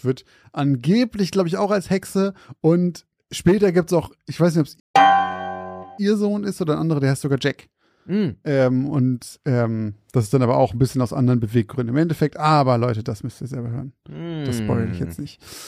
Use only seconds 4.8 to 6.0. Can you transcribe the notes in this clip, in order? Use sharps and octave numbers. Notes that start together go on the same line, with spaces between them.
F#2 G5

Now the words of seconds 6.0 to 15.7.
ihr Sohn ist oder ein anderer, der heißt sogar Jack. Mm. Ähm, und ähm, das ist dann aber auch ein bisschen aus anderen Beweggründen im Endeffekt. Aber Leute, das müsst ihr selber hören. Das spoil ich jetzt nicht.